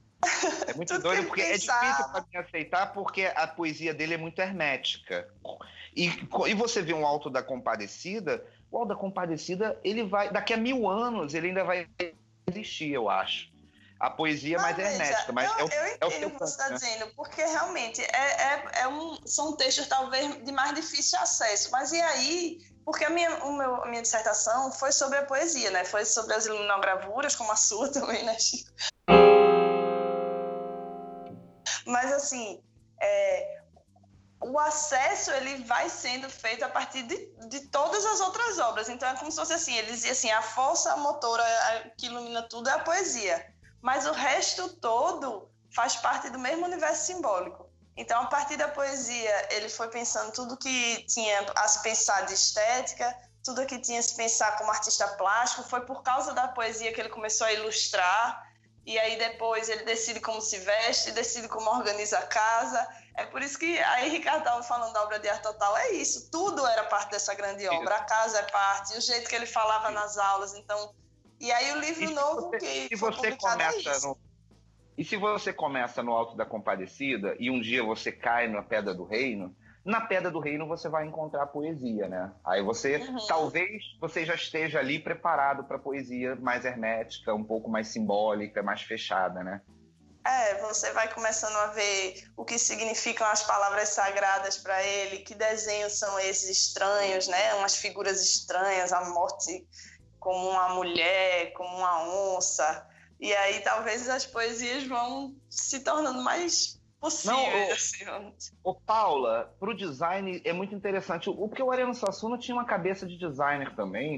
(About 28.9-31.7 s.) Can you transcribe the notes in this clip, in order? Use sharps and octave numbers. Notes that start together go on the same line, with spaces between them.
F3 G3 C4 G#4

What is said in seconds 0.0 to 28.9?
é muito doido porque é difícil para mim aceitar porque a poesia dele é muito hermética. E, e você vê um Alto da Compadecida, o Alto da Compadecida, ele vai, daqui a mil anos, ele ainda vai existir, eu acho a poesia mais hermética. Mas eu, é o, eu entendo é o que você está né? dizendo, porque realmente é, é, é, um, são textos talvez de mais difícil acesso. Mas e aí? Porque a minha, o meu, a minha dissertação foi sobre a poesia, né? Foi sobre as iluminagravuras, como a sua também, né, Chico?